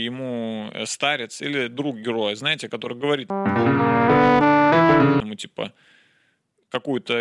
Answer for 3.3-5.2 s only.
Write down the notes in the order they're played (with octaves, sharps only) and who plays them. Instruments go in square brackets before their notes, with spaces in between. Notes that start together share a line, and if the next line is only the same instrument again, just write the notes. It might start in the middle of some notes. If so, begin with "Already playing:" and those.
Already playing: [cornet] G3
[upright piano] G2
A#2
C#3
[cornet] A#3
[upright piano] D3 [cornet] B3
[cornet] D4
[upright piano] E3 [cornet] E4
[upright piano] D3
C#3